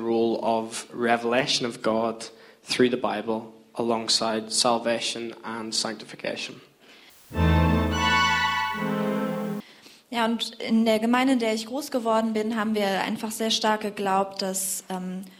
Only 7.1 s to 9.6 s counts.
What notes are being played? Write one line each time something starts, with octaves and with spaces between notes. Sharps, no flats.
E2 E3 A3 D#4 C5 A5
A5 B5 C#6 F#6
E3 G#3 A3 C4